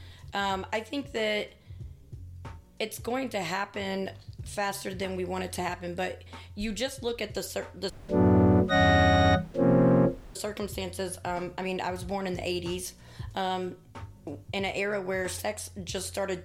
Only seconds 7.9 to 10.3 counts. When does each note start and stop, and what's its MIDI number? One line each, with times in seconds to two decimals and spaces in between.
8.11 8.60 42
8.11 8.60 45
8.11 8.60 54
8.11 8.60 57
8.11 8.60 59
8.11 8.60 62
8.70 9.34 40
8.70 9.34 43
8.70 9.34 61
8.70 9.34 75
8.70 9.34 78
8.70 9.34 94
9.56 10.05 48
9.56 10.05 53
9.56 10.05 58
9.56 10.05 60
9.56 10.05 61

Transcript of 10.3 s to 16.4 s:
circumstances. Um, I mean, I was born in the '80s. Um, in an era where sex just started